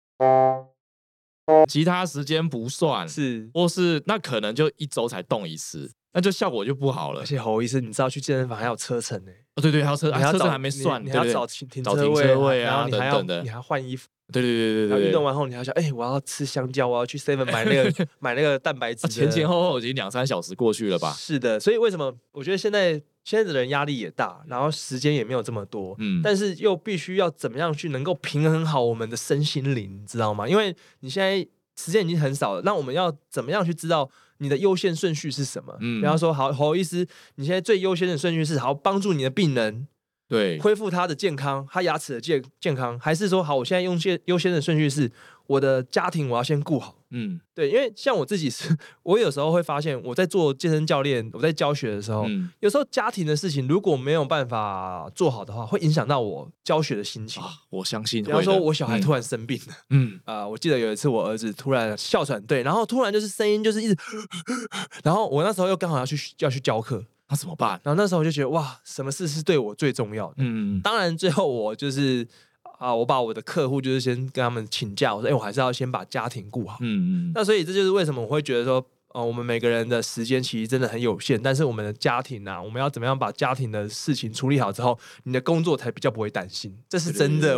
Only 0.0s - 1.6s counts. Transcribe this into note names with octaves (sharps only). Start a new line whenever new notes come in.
C3
D#3